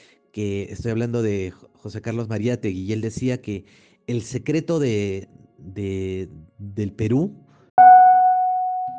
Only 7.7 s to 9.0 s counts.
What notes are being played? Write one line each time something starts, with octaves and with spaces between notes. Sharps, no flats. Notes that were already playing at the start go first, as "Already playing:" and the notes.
F#5